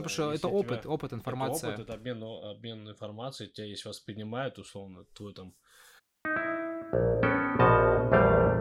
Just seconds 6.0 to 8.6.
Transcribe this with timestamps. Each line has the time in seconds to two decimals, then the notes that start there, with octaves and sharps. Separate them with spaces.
6.25 D#4
6.36 E4
6.93 A#1
7.23 B3 C#4 A4 G5
7.59 A#1 B2 F3 F#4 D#5 A5
8.12 A#1 E2 G3 A3 F5 G5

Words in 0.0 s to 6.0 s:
Да, Ну, потому что если это опыт, тебя- опыт, информация. Это опыт, это обмен, обмен информацией, тебя есть воспринимают, условно, твой там